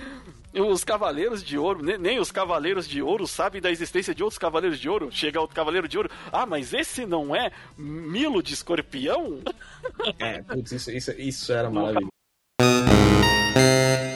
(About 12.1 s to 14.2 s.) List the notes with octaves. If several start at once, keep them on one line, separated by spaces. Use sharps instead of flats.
B2 D#6
C2 G#2
A#5
C3 C7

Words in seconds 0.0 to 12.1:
Os Cavaleiros de Ouro, nem, nem, os Cavaleiros de Ouro sabem da existência de outros Cavaleiros de Ouro. Chega outro Cavaleiro de Ouro, ah, mas esse não é Milo de Escorpião? É, putz, isso, isso, isso era maravilhoso.